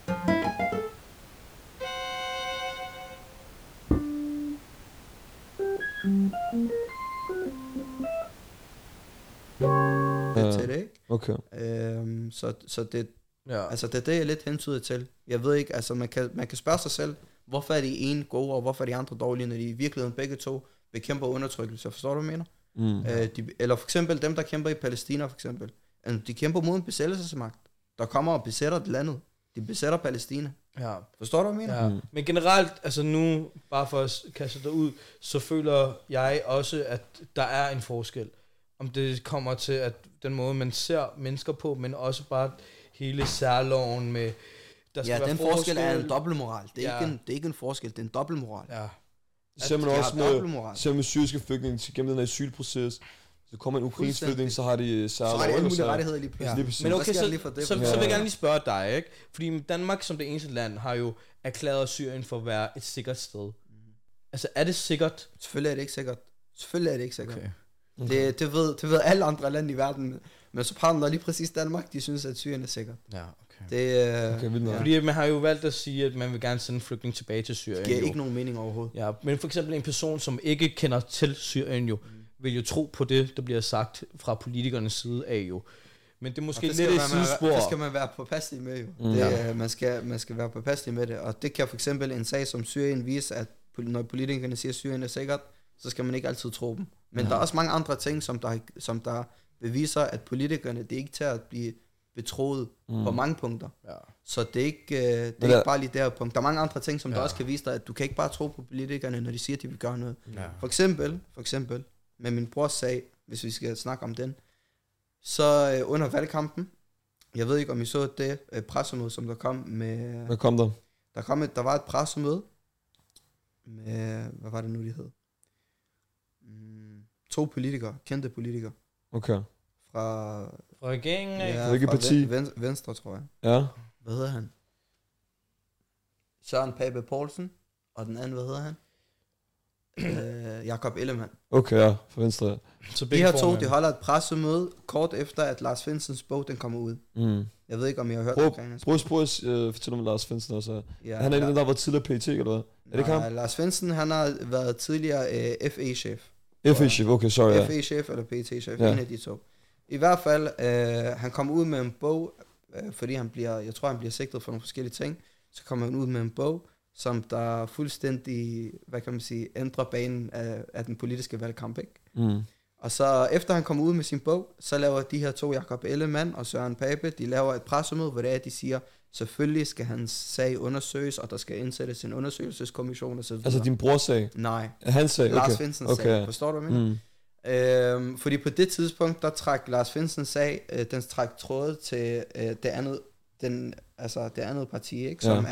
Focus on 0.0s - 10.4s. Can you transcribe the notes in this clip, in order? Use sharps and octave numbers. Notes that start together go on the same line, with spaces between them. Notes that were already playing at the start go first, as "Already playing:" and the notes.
F3
E4
G#5
F5
A4
C5 F#5
D4
G4
G#6
G3
F5
A#3
A#4
C6
F#4
C4
C4
E5
C#3 G4 A#4 C5 C#5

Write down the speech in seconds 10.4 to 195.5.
sætte til det, ikke? Okay. Øhm, så, så det, Ja. altså det er det, jeg lidt hentyder til. Jeg ved ikke, altså man kan, man kan spørge sig selv, hvorfor er de ene gode, og hvorfor er de andre dårlige, når de i virkeligheden begge to bekæmper undertrykkelse. Forstår du, hvad jeg mener? Mm. Øh, de, eller for eksempel dem, der kæmper i Palæstina, for eksempel. Altså, De kæmper mod en besættelsesmagt, der kommer og besætter landet. De besætter Palæstina. ja. Forstår du, hvad jeg mener? Ja. Men generelt, altså nu, bare for at kaste dig ud, så føler jeg også, at der er en forskel. Om det kommer til at den måde, man ser mennesker på, men også bare hele særloven med der skal Ja, være den forskel er en dobbeltmoral. Det er, Ja. ikke en, det er ikke en forskel, det er en dobbeltmoral. Ja. Det ser man også med, man med syriske flygtninge til gennem den her asylproces. Så kommer en ukrainsk flygtning, så har de øh, Så særlige har de alle mulige så- rettigheder lige pludselig. Ja. Lige præcis. Men okay, så, så, så, så vil jeg gerne lige spørge dig, ikke? Fordi Danmark som det eneste land har jo erklæret Syrien for at være et sikkert sted. Altså, er det sikkert? Selvfølgelig er det ikke sikkert. Selvfølgelig er det ikke sikkert. Okay. Det, det, ved, det ved alle andre lande i verden. Men så der lige præcis Danmark, de synes, at Syrien er sikkert. Ja, okay. Det øh, Okay, vildt. Fordi man har jo valgt at sige, at man vil gerne sende en flygtning tilbage til Syrien. giver jo. ikke nogen mening overhovedet. Ja, men for eksempel en person, som ikke kender til Syrien jo, mm. vil jo tro på det, der bliver sagt fra politikernes side af jo. Men det er måske Og lidt et sidespor. det skal man være påpasselig med jo. Mm. Det, Ja. øh, man, skal, man skal være påpasselig med det. Og det kan for eksempel en sag som Syrien vise, at når politikerne siger, at Syrien er sikkert, så skal man ikke altid tro dem. Men Ja. der er også mange andre ting, som der, som der beviser, at politikerne, det er ikke til at blive betroet mm. på mange punkter. Ja. Så det er ikke, øh, det er der- ikke bare lige det her punkt. Der er mange andre ting, som ja. der også kan vise dig, at du kan ikke bare tro på politikerne, når de siger, at de vil gøre noget. Ja. For eksempel, for eksempel, med min brors sag, hvis vi skal snakke om den, så øh, under valgkampen, jeg ved ikke, om I så det øh, pressemøde, som der kom med... Hvad kom der? Der, kom et, der var et pressemøde med... Hvad var det nu, de hed? Mm, to politikere, kendte politikere, Okay. Fra... Fra regeringen af? Ja, Hvilket fra parti? Ven, ven, Venstre, tror jeg. Ja. Hvad hedder han? Søren Pape Poulsen, og den anden, hvad hedder han? øh, Jakob Ellemann. Okay, ja. For venstre. Så De her to, de holder et pressemøde kort efter, at Lars Finsens bog, den kommer ud. Mm. Jeg ved ikke, om I har hørt Prøv, omkring hans prøv, prøv at øh, fortælle om Lars Finsen også. Ja, han er en af La- dem, der var tidligere PT, eller hvad? Er det ikke ham? Lars Finsen, han har været tidligere øh, FA-chef. FA-chef, okay, sorry. Ja. FA-chef eller PT-chef, Ja. ja. en af de to. I hvert fald, øh, han kom ud med en bog, øh, fordi han bliver, jeg tror, han bliver sigtet for nogle forskellige ting. Så kommer han ud med en bog, som der fuldstændig, hvad kan man sige, ændrer banen af, af den politiske valgkamp, ikke? Mm. Og så efter han kommer ud med sin bog, så laver de her to, Jakob Ellemann og Søren Pape, de laver et pressemøde, hvor det er, de siger, selvfølgelig skal hans sag undersøges, og der skal indsættes en undersøgelseskommission osv. Altså din brors sag? Nej, Hans sag? Okay. Lars Finsens okay. sag. Forstår du, hvad jeg mener? Mm. Øhm, fordi på det tidspunkt, der træk Lars Finsens sag, øh, den træk trådet til øh, det andet, den, altså det andet parti, ikke, som Ja.